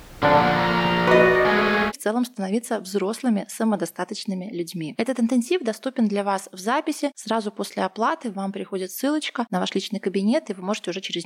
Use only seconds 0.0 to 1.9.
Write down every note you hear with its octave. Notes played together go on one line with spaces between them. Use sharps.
A#2 D3 F3 D4
A#5
F#4 B4 D5 D#5
G#3 A3 G#5